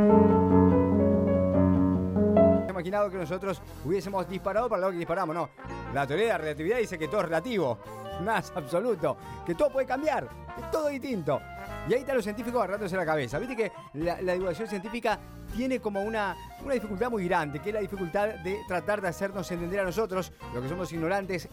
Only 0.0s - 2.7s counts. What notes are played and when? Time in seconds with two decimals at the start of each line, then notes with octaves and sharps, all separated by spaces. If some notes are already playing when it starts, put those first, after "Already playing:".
Already playing: G#3
0.09 F#2 A4
0.30 F#2 A4
0.51 F#2 A4
0.71 F#2 B4
0.92 G#3
1.00 C#5
1.14 F#2
1.27 C#5
1.34 F#2
1.54 F#2 D5
1.75 F#2
1.95 F#2
2.16 G#3
2.37 F#2 E5